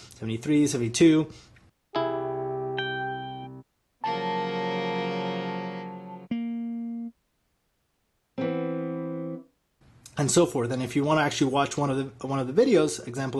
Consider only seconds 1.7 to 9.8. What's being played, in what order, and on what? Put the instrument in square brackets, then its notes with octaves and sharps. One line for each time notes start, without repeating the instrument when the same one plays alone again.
[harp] C2 [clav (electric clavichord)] E4 G#4 [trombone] G4
[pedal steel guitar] G5
[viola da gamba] C#3 F3 F#3 [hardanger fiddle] A#3 A#4 [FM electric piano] A5
[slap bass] A#3
[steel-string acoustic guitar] E3 B3 C4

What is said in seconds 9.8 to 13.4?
and so forth. And if you want to actually watch one of the one of the videos, example,